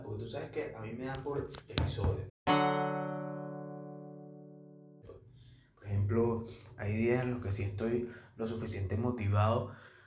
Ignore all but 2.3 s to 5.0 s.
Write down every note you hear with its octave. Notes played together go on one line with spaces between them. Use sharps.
D3 F#3 F#5